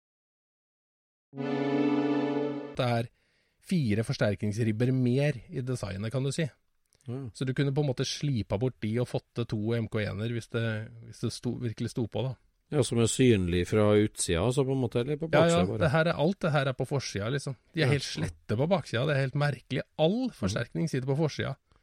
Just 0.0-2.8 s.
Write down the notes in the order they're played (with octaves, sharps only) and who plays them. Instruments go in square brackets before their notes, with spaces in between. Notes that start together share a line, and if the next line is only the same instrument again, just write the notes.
[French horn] C#3 [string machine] B3 D4 A4